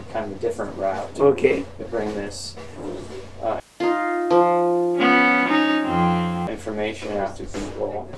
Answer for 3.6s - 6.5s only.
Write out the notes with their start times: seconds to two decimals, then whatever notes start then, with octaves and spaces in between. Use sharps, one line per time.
3.80 D#4 F4
4.30 F3
4.96 B3 C#4
5.47 C#4 D#4
5.84 F2 C4